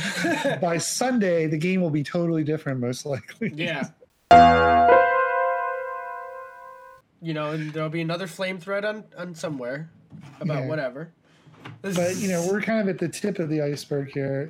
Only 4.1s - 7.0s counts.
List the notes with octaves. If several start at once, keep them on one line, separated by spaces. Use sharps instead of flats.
E2 F5
B4 C5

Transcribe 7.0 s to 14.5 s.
you know, and there'll be another flame thread on on somewhere about yeah. whatever. But you know, we're kind of at the tip of the iceberg here.